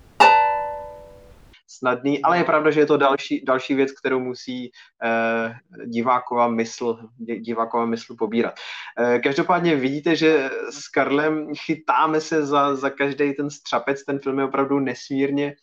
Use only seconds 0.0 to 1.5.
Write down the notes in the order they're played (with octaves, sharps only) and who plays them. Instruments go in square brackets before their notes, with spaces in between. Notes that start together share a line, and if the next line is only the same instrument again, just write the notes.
[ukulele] B4 D5 A5 A#5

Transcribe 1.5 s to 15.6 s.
snadný, ale je pravda, že je to další, další věc, kterou musí eh, diváková mysl, diváková mysl pobírat. Eh, každopádně vidíte, že s Karlem chytáme se za, za každý ten střapec, ten film je opravdu nesmírně